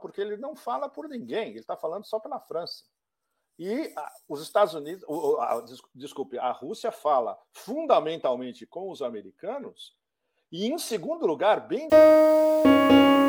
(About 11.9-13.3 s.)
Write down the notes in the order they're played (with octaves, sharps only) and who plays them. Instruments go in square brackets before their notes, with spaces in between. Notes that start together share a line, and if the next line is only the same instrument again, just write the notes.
[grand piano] D#4
C#4
C#4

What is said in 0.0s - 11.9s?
porque ele não fala por ninguém, ele está falando só pela França. E ah, os Estados Unidos, desculpe, a Rússia fala fundamentalmente com os americanos e, em segundo lugar, bem